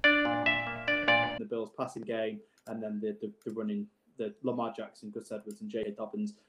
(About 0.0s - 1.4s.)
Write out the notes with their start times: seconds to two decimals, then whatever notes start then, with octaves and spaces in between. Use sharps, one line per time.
0.04 D4 D5
0.25 A#2
0.46 A#2 E5
0.67 A#3
0.88 D4 D5
1.08 A#2 D5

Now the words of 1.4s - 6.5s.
the Bills passing game, and then the the, the running. The Lamar Jackson, Gus Edwards, and J. Dobbins